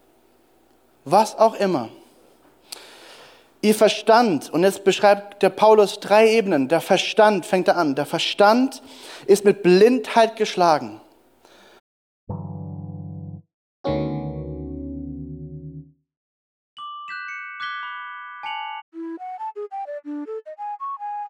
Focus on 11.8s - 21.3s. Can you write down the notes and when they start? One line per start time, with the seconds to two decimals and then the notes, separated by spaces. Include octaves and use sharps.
12.29 G2 D3 E3 F#3
13.84 D2 D3 D#3 B3 C#4 F#4
16.77 D6 F#7
17.08 F#6 G6 B6 E7
17.28 C#7
17.60 D6 F#6 G#6 B6 G7
17.83 B5
18.43 G#5 A5 C#7 F7 F#7
18.94 E4
19.19 F#5
19.39 A5
19.56 G#4
19.71 G5
19.87 D5
20.05 D4
20.27 A4
20.46 D#5
20.58 G#5
20.80 C#6
20.99 G#5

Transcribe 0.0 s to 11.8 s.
Was auch immer. Ihr Verstand, und jetzt beschreibt der Paulus drei Ebenen. Der Verstand fängt er an. Der Verstand ist mit Blindheit geschlagen.